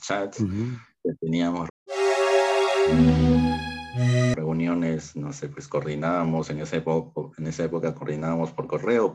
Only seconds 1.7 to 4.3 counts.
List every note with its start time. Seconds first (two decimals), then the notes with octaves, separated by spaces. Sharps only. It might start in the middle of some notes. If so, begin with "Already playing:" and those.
1.86 G4 C#5 E5 F5 G#5 A#5
2.85 D#2 B3
3.30 G#5
3.92 B2 D#5 B6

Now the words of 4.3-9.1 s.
reuniones, no sé, pues coordinábamos en esa época, en esa época coordinábamos por correo